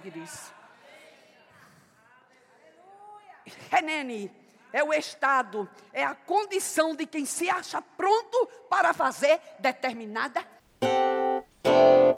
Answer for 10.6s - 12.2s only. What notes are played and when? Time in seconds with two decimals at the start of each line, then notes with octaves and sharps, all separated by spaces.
10.82 C4 G4 A4 F#5
11.65 F2 C3 A3 B3 C4 D4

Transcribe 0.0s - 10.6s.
que diz. Renene é o estado, é a condição de quem se acha pronto para fazer determinada